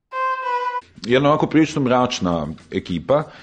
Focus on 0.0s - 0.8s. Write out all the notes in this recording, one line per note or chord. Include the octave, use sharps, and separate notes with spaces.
C5
B4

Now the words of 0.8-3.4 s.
Jedna ovako prilično mračna ekipa,